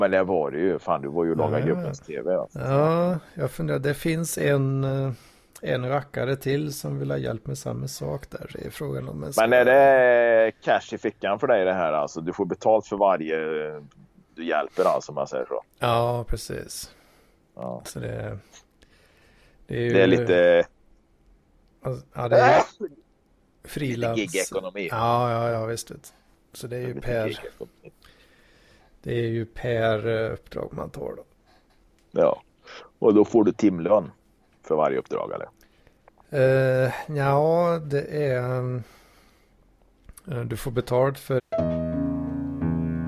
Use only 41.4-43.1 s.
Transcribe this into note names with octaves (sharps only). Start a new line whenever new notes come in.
E5
E2 D#5
C#3
C#3
E2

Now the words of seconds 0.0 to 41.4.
men det var det ju. Fan, du var ju och lagade Ja, gruppens TV. Alltså. Ja, jag funderar. Det finns en, eh, en rackare till som vill ha hjälp med samma sak där. Det är frågan om en Men är det cash i fickan för dig det här alltså? Du får betalt för varje du hjälper alltså om man säger så. Ja, precis. Ja. Så det, det är ju... Det är lite... Alltså, Ja, det är Lite frilans. gig-ekonomi. Ja, ja, ja, visst. vet. Så det är ju Lite per, det är ju per eh, uppdrag man tar då. Ja. Och då får du timlön för varje uppdrag eller? Uh, ja, det är... eh, du får betalt för